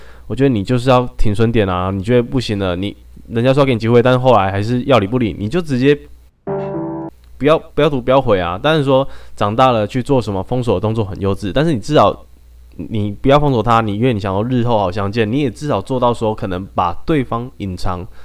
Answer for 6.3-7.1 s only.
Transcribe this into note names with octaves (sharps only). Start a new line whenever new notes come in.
D2 G3
E3